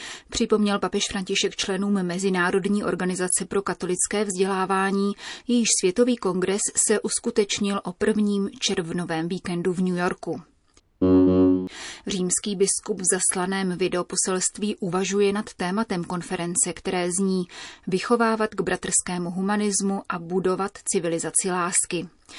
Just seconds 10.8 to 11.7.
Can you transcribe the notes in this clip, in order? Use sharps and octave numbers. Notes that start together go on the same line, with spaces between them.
F#2
F#2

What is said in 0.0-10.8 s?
Připomněl papež František členům Mezinárodní organizace pro katolické vzdělávání, jejíž světový kongres se uskutečnil o prvním červnovém víkendu v New Yorku.